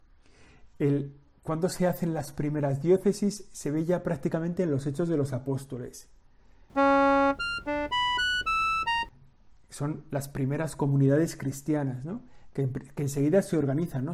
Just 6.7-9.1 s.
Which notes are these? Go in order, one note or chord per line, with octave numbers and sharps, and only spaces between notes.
C#4
F6
D4
B5
F#6
E6
A#5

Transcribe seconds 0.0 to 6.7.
El, cuando se hacen las primeras diócesis se ve ya prácticamente en los hechos de los apóstoles.